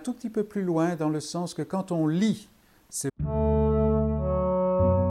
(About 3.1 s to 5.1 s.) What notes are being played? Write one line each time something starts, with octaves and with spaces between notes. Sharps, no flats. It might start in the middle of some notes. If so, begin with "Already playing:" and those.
D2 A3
F#3
F#2 B3